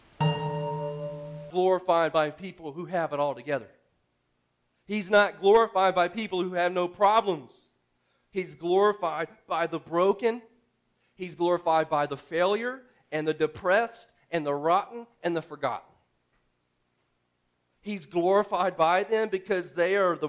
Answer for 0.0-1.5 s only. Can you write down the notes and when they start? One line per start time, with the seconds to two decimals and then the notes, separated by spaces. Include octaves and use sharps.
0.21 D3 D#3 A#5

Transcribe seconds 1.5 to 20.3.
glorified by people who have it all together. He's not glorified by people who have no problems. He's glorified by the broken. He's glorified by the failure and the depressed and the rotten and the forgotten. He's glorified by them because they are the